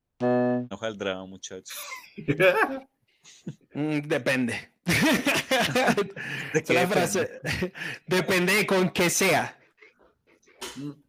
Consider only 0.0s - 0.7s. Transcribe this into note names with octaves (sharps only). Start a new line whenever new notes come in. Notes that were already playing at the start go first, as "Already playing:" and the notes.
B2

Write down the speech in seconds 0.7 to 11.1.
hojaldrado, muchachos? mm, depende. ¿De qué la frase, depende de con qué sea.